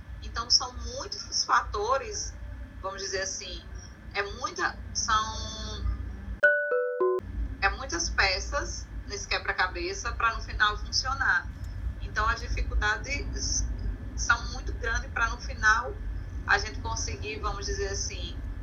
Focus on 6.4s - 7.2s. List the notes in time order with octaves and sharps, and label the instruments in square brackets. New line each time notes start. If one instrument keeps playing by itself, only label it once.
[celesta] D5 F#6
B4
F#4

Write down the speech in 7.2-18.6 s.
é muitas peças nesse quebra-cabeça para no final funcionar. Então, as dificuldades são muito grandes para no final a gente conseguir, vamos dizer assim,